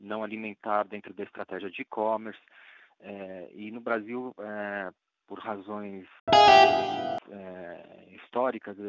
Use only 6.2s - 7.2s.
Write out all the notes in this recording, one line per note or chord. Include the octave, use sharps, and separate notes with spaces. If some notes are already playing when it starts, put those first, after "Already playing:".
E5
G#4 D#5 F5
G4 E5 F#5